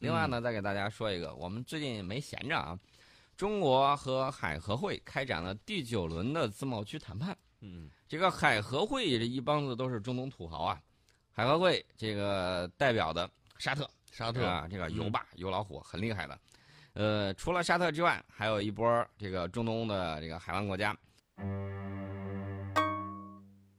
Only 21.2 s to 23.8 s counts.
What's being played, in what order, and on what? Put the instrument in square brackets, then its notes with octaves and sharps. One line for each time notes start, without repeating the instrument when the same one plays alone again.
[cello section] G2
[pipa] D#4 C#6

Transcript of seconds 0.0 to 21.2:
另外呢，再给大家说一个，我们最近没闲着啊，中国和海合会开展了第九轮的自贸区谈判。嗯这个海合会这一帮子都是中东土豪啊，海合会这个代表的沙特，沙特啊，这个油霸、油老虎很厉害的。呃，除了沙特之外，还有一波这个中东的这个海湾国家。